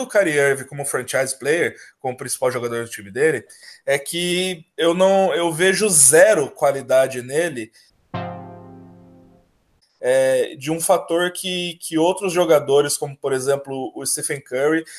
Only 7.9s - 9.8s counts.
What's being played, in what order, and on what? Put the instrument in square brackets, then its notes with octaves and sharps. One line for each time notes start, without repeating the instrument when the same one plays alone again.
[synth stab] G#2 C3 F3 C4